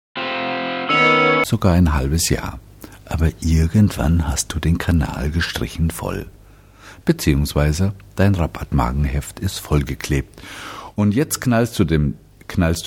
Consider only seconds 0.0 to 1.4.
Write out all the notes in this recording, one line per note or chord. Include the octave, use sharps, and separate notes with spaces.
C4 F4 G4
D#3 B3 C#4 C#5 E6 C#7 F7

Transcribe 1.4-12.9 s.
sogar ein halbes Jahr, aber irgendwann hast du den Kanal gestrichen voll. Beziehungsweise dein Rabattmagenheft ist vollgeklebt. Und jetzt knallst du dem knallst